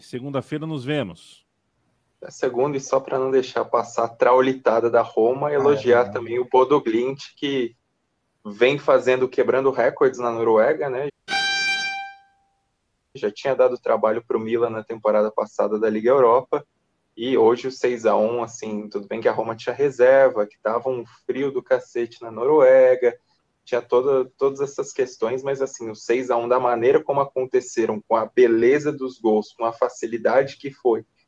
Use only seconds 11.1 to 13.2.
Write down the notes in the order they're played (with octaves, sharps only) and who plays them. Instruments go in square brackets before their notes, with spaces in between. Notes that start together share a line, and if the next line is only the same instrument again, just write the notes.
[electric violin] G5